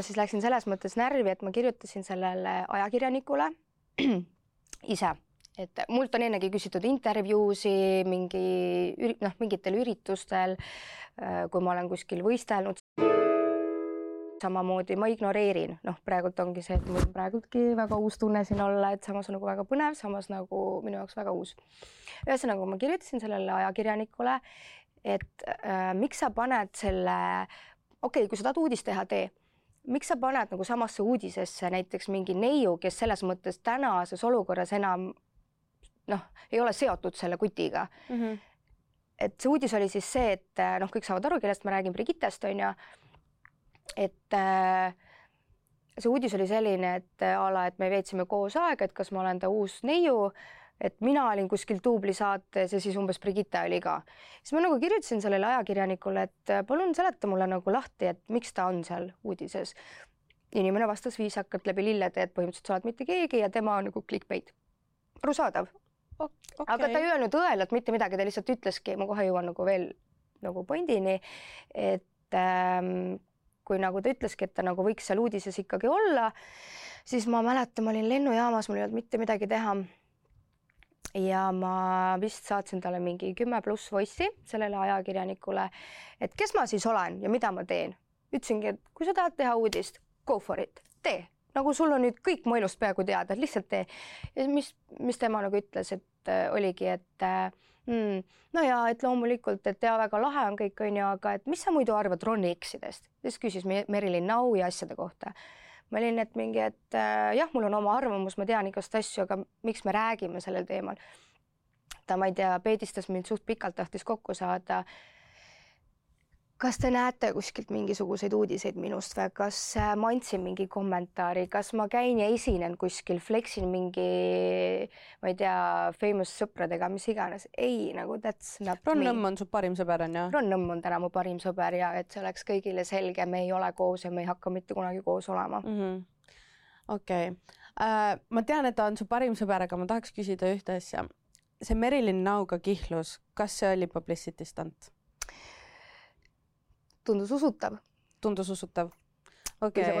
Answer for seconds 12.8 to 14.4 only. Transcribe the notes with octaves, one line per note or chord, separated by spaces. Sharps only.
E4 G#4 A4 B4 D5 E5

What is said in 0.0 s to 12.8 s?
siis läksin selles mõttes närvi, et ma kirjutasin sellele ajakirjanikule ise, et mult on ennegi küsitud intervjuusi mingi noh, mingitel üritustel, äh, kui ma olen kuskil võistelnud,